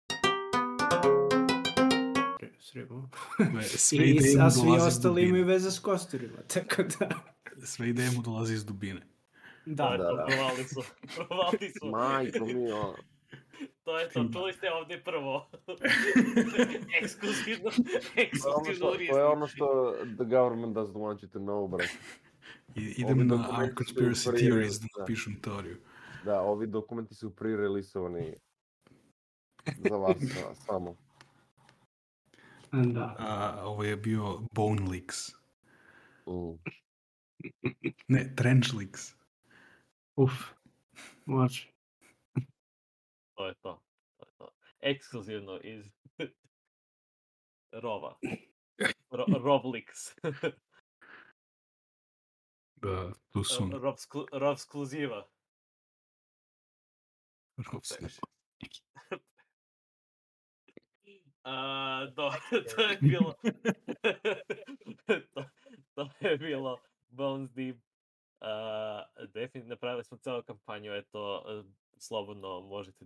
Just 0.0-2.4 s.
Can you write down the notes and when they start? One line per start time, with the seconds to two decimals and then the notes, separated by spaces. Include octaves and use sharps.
0.10 A#5
0.24 G4
0.53 B3
0.79 D4
0.91 F3
1.03 C#3
1.31 C4
1.49 B4
1.65 G5
1.77 C4
1.91 A#4
2.15 C#4